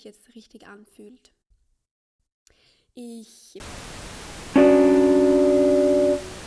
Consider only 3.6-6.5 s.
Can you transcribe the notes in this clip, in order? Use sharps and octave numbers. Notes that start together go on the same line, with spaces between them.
C#4 D4 F#4 D5